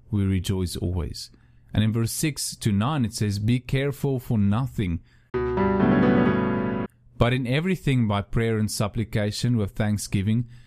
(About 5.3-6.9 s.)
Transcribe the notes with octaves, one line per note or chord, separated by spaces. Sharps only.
C#2 B2
G2 G3
A2 C#3 F#3 A3 B3 D4
C#4
B2 B3
C#4
G1 B2 B3